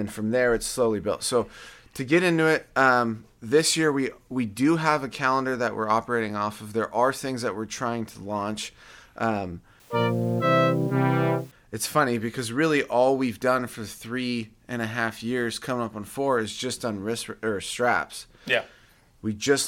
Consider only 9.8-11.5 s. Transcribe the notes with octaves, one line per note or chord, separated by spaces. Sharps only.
A#2 F3 A#4 D5
C3 E3 G3 C5 E5
C3 E3 G3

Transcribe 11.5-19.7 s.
it's funny because really all we've done for three and a half years, coming up on four, is just done wrist or straps. Yeah, We just